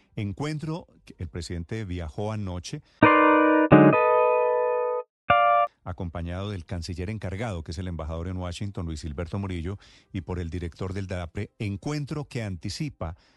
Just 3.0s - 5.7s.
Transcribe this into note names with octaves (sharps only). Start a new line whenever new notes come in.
D#4 A#4 B4 D5 C6
D3 F#3 G#3 D#4
A4 B4 D#5
D5 F5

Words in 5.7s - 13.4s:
acompañado del canciller encargado, que es el embajador en Washington, Luis Gilberto Murillo, y por el director del DAPRE. Encuentro que anticipa